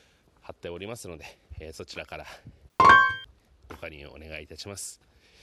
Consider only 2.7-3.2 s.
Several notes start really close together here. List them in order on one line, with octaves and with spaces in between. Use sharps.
C6 C#6 G6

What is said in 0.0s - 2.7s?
貼っておりますので、えそちらから